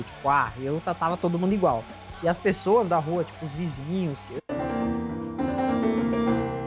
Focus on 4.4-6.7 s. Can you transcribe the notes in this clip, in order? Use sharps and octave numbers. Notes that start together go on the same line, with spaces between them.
D2 C3 E3 D4
C4
A#3
E2 C3 E3
G2 E3
F2 D3 C4
D4
C4
G2 E3 A#3
A3
D2 C3 E3 A#3
A#3
C2 C3 E3 C4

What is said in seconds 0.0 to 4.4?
Tipo, ah, eu tratava todo mundo igual. E as pessoas da rua, tipo, os vizinhos